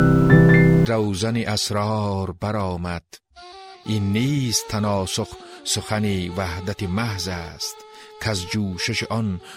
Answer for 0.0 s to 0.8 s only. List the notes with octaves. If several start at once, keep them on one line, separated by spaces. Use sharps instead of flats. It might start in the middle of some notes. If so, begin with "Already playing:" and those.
Already playing: C2 C3 E3 E6 F#6
C2 C3 E3 A6
A6
C7